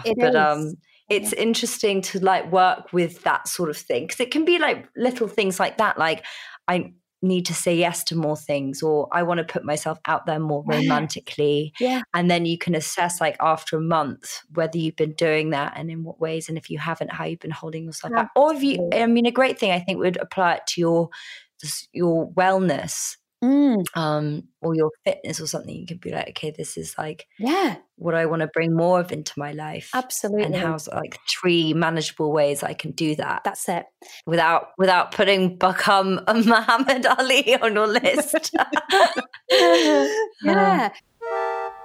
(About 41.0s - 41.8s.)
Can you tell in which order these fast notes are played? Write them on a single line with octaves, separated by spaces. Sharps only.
A#4 E5 G4 A5